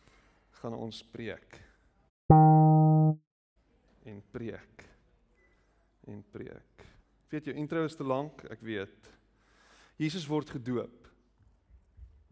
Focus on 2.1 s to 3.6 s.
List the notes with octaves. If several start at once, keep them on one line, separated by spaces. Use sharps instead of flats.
D#3